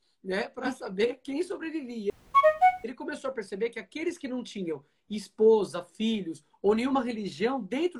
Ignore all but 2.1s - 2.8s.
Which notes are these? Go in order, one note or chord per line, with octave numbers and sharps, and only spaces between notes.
C#6
D#5
F#5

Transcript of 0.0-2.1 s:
né, para saber quem sobrevivia.